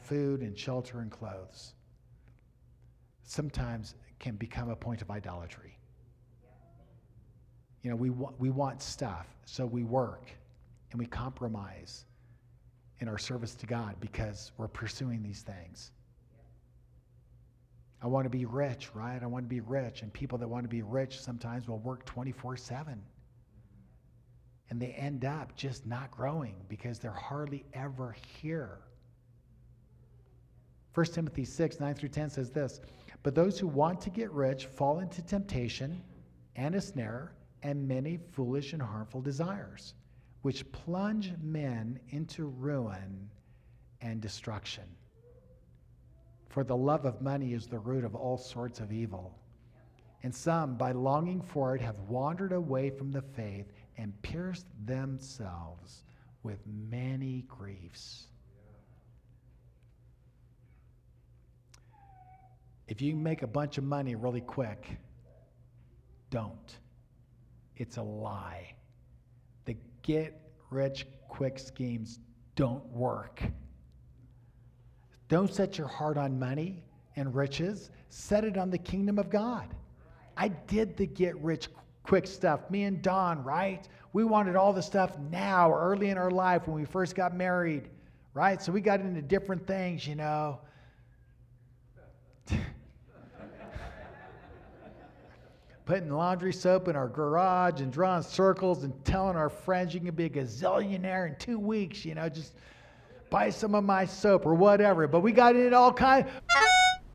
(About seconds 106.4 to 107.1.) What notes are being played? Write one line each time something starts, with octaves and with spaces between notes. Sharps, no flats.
F5
C#4
A4
F#5